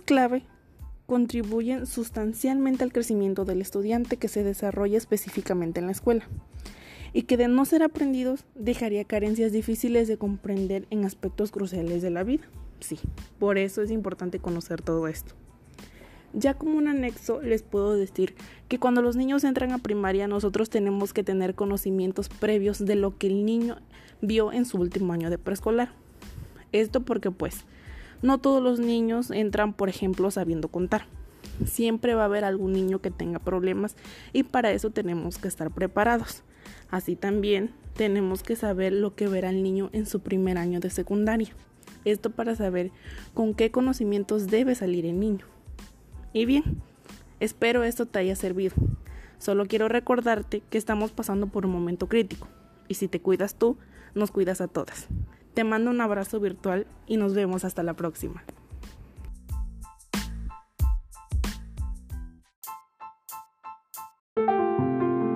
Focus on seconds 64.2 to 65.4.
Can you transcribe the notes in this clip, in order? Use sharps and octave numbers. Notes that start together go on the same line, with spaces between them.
A3 A4
G4
F4
C3 F4
F4
A3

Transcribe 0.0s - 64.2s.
clave contribuyen sustancialmente al crecimiento del estudiante que se desarrolla específicamente en la escuela y que de no ser aprendidos dejaría carencias difíciles de comprender en aspectos cruciales de la vida. Sí, por eso es importante conocer todo esto. Ya como un anexo les puedo decir que cuando los niños entran a primaria nosotros tenemos que tener conocimientos previos de lo que el niño vio en su último año de preescolar. Esto porque pues no todos los niños entran, por ejemplo, sabiendo contar. Siempre va a haber algún niño que tenga problemas y para eso tenemos que estar preparados. Así también tenemos que saber lo que verá el niño en su primer año de secundaria. Esto para saber con qué conocimientos debe salir el niño. Y bien, espero esto te haya servido. Solo quiero recordarte que estamos pasando por un momento crítico. Y si te cuidas tú, nos cuidas a todas. Te mando un abrazo virtual y nos vemos hasta la próxima.